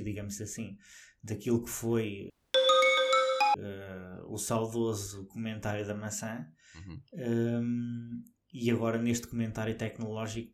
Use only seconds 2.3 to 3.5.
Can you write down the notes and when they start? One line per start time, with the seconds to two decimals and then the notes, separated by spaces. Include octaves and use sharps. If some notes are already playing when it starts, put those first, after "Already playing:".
2.54 C5
2.69 D#6
2.82 C#7
2.97 C5
3.13 E6
3.40 G#5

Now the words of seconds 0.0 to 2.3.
digamos assim, daquilo que foi